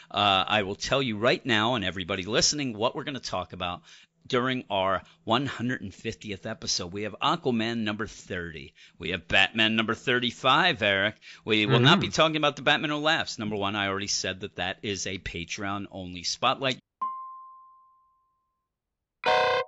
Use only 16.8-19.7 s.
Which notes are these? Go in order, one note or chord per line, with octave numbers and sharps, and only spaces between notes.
C6
B4 C5 D#5 F#5 A#5